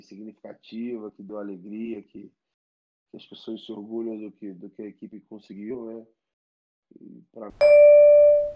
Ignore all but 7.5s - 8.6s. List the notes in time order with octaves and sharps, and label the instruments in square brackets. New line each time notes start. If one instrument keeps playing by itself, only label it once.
[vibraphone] D5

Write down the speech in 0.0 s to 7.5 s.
significativa, que deu alegria, que, que as pessoas se orgulham do que, do que a equipe conseguiu, né? Para